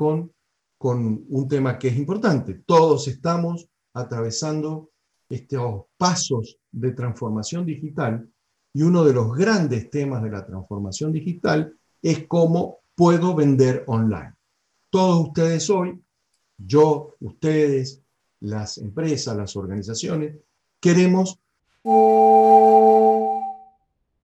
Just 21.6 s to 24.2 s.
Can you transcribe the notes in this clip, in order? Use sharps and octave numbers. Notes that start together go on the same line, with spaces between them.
A3 G5